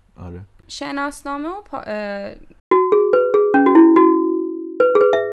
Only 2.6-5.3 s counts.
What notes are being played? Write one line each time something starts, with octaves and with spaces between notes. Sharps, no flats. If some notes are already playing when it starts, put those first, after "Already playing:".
F#4
G#4
B4
G#4
C#4
F#4
E4
F#4
B4
G#4
B4
E5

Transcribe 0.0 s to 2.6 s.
آره. شناسنامه و پا... اه،